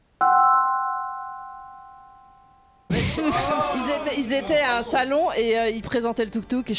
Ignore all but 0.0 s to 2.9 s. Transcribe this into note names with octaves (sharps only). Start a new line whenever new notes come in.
F#5 G5 C6 E6 F#6